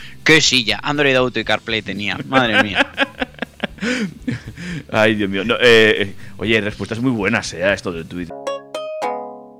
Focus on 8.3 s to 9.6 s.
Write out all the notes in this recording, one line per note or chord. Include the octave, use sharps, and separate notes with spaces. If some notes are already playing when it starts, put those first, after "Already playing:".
Already playing: C#3 G#3
C#5
D#5
C#3 G#3 B3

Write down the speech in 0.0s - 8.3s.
qué silla. Android Auto y CarPlay tenía. Madre mía. Ay, Dios mío. No, eh, eh, oye, respuestas muy buenas eh, a esto del tuit.